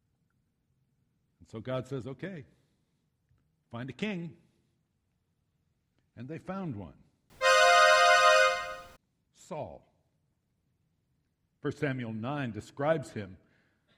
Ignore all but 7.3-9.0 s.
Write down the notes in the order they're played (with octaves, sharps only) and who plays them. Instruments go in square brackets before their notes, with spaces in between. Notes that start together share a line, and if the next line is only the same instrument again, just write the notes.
[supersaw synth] C5 D#5 F5 D#6 F#6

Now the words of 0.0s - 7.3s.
And so God says, okay, find a king. And they found one